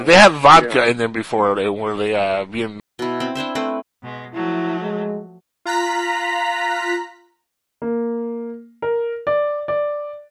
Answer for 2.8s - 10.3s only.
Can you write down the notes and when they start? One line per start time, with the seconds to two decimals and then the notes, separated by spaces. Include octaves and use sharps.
2.99 B2 E4
3.20 C4 B5
3.35 D4 E4 C5 E5
3.55 A3 C4 B4
4.03 B2 G#3
4.34 F3 F#3 A3 E4
4.81 G#3
5.65 F4 A#5 F#6 B6
7.82 A#3
8.82 A#4
9.27 D5
9.68 D5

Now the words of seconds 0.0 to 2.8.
Did they have vodka yeah. in them before? They were they uh, being